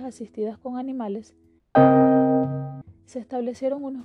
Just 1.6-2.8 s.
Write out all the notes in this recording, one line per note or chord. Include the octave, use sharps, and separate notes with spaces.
C#3 C4 A#4 D#5 G5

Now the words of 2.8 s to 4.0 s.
se establecieron unos